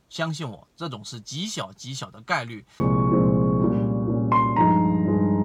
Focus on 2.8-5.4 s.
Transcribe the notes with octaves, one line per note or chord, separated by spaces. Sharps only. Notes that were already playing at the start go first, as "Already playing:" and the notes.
Already playing: C2 A#2 F3 G#3 C4 C#6
C2 A#2 F3 G#3 C4
A#2 G3 C#4
A#2 G3 C#4
C6
G2 F3 G#3 D#4 A#5
G2 F3 G#3 D#4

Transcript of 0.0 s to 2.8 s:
相信我，这种是极小极小的概率。